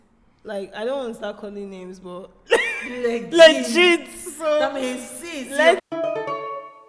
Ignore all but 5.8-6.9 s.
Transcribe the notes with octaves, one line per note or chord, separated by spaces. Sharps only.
E4
D#5
A4
C#5